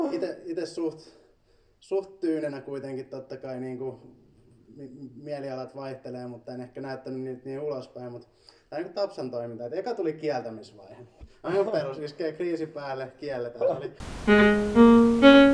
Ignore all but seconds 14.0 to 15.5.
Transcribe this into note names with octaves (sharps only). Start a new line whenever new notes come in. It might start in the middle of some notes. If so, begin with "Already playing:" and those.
G#3
A#3
C#4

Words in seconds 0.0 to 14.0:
itse suht, suht tyynenä kuitenkin totta kai niin kuin mielialat vaihtelee, mutta en ehkä näyttänyt niitä niin ulospäin. Mutta tämä on niin Tapsan toiminta. että eka tuli kieltämisvaihe. Aivan perus, iskee kriisi päälle, kielletään.